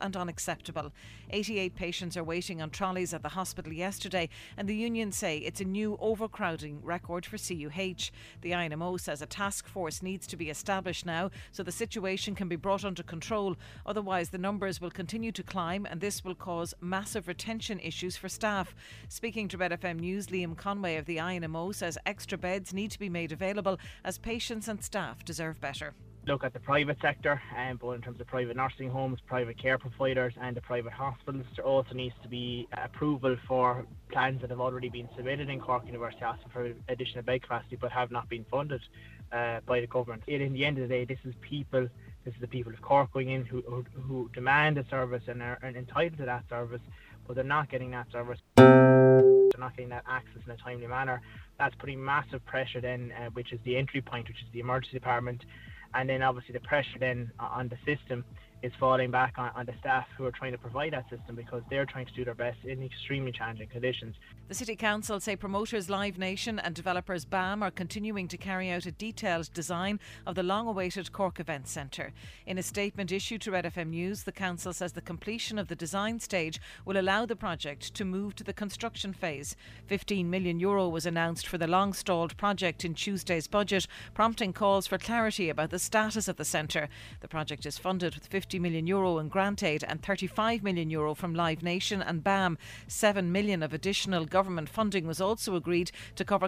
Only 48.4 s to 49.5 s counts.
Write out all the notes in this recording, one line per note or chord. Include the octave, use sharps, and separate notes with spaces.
C3